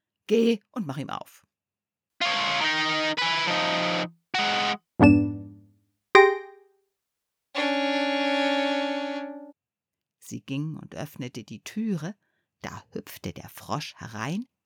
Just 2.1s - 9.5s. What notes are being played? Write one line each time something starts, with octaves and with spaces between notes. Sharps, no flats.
F4 C#5
D#3 D#4
B4 G#5
F3 D#4
G#3 F#4
F2 G#2 B3 D4 E7
G4 G#4 G5 C6 A#6 D7
C#4 D4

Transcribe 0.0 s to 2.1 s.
Geh und mach ihm auf.